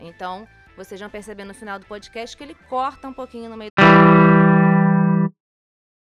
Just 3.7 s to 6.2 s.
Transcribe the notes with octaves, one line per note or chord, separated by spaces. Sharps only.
E3 G3